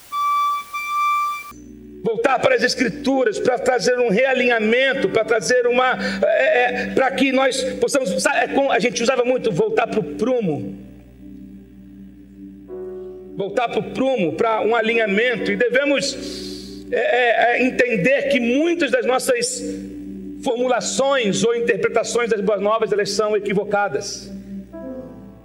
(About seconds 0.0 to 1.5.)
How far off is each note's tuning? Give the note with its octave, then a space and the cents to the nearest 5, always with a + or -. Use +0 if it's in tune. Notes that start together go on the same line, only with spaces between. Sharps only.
D6 -20
D6 +0